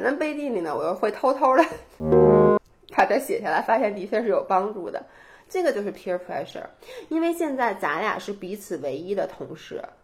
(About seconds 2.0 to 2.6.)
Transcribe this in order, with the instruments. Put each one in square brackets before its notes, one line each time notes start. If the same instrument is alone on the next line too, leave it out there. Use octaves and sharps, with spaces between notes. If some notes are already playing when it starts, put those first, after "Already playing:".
Already playing: [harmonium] D#2
[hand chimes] F#4 A#4
[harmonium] G#3